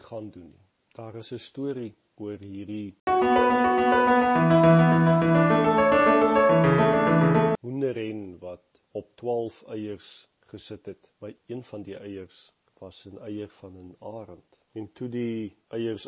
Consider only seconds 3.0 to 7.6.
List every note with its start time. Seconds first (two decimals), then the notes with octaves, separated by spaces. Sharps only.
3.07 F#4
3.22 B3
3.36 B4
3.50 B3
3.64 F#4
3.78 B3
3.92 B4
4.07 B3
4.21 B3
4.35 E3
4.50 E4
4.63 E3
4.79 B3
4.92 E3
5.06 E4
5.22 E3
5.35 D4
5.50 A3
5.64 A4
5.78 C#5
5.92 D4
6.06 A3
6.21 A4
6.36 C#5
6.49 E3
6.64 C#3
6.78 A3
6.93 D4
7.07 E3
7.21 C#3
7.35 A3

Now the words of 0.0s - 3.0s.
gaan doen nie. Daar is 'n storie oor hierdie